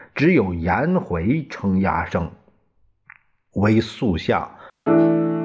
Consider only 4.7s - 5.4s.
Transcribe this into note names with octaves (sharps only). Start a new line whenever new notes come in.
E3 A3 D4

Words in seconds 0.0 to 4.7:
只有颜回称亚圣，为塑像